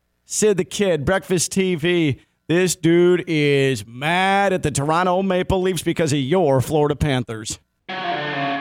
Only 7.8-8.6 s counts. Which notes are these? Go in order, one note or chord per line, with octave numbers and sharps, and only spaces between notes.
F#3
F3
D3
C#3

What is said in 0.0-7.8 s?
Sid the Kid, Breakfast TV. This dude is mad at the Toronto Maple Leafs because of your Florida Panthers.